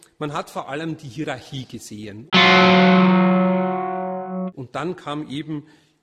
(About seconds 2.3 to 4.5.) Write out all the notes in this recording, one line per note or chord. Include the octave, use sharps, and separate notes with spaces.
F#3 F4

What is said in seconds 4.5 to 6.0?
Und dann kam eben